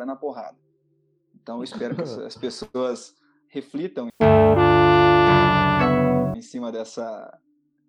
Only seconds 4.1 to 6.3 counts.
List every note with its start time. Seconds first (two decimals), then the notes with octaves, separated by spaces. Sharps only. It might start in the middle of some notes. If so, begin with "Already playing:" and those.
4.21 D2 G2 A3
4.57 D4 F4
5.27 F#1
5.79 B3 C#5 E5 F#5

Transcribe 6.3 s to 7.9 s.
em cima dessa,